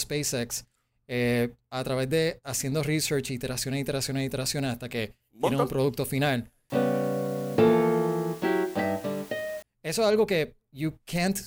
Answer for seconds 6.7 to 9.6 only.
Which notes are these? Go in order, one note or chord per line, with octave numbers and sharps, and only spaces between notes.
C#3 G3 B3
E3 F3 A#3 F4 A4
F#3 E4 G4
G2 D#4 F4 E5
D3 G3
D#5